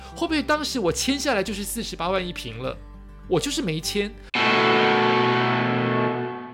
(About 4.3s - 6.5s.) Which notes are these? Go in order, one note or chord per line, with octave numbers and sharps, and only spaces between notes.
B2 A3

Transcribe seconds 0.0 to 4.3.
会不会当时我签下来就是四十八万一平了？我就是没签，